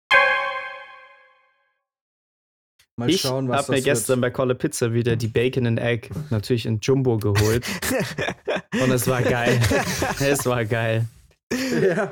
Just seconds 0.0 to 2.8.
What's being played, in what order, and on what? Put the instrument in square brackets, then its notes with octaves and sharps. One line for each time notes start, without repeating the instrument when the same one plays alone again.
[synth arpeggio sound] C5 C#5 G5 G#5 C6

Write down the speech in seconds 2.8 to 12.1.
Mal ich schauen, was habe mir gestern wird. bei Kolle Pizza wieder die Bacon and Egg natürlich in Jumbo geholt. Und es war geil. es war geil. Ja.